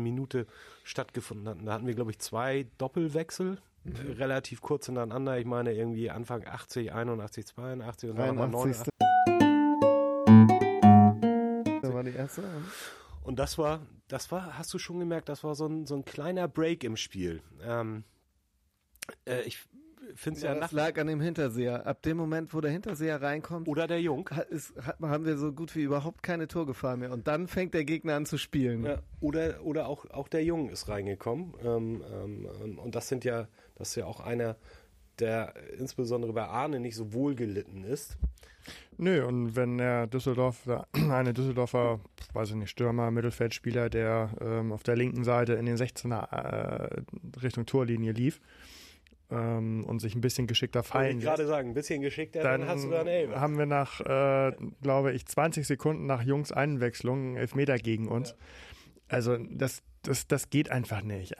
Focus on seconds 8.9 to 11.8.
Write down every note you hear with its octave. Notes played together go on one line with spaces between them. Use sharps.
F#5
F4
D4
C#5
A2
F#4
G4
G#2
A#3
D#4